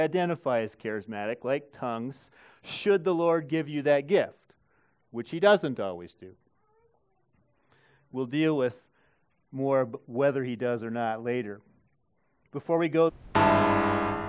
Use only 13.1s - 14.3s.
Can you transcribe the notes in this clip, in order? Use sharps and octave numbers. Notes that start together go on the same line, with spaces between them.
G#1 G2 G#3 E4 A5